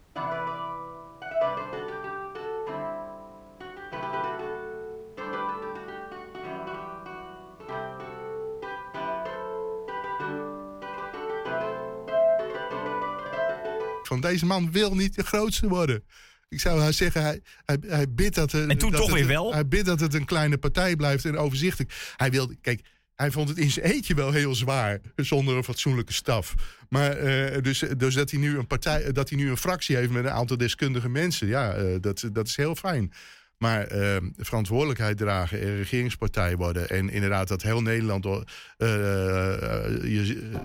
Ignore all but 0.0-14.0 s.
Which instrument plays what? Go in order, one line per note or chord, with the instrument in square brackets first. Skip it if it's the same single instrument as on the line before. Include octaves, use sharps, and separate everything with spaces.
[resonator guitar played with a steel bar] C3 E3 B3 E4 D5 F#5
B4 D5
B4 D5
F#5
E5
C3 G3 D4 B4 D5
A4 C5
F#4 A4
G4
G4
F#4 A4
D3 G3 C4 E4
F#4
G4
C3 F#3 A3 E4 G4 B4
G4 B4
G4 B4
F#4 A4
F#4 A4
A2 G3 D4 A4 C5
G4 B4
A4
G4
F#4
G4
F#4
F#4
F#2 E3 G3
F#4
G4
F#4
A4
C3 G3 C4 G4
F#4 A4
G4 B4
F#2 F#3 B3 E4 G4 B4
A4 C5
G4 B4
G4 B4
D3 G3 D4 F#4 A4
G4 B4
C5
G4 B4
F#4 A4
G4
C3 F#3 A3 C4 E4 G4 B4
A4 C5
C5 E5
F#4 A4
C5
G4 B4
C3 G3 B3 D4 A4 C5
B4 D5
B4 D5
C5
D5
C5 E5
F#4 A4
F#4 A4
G4 B4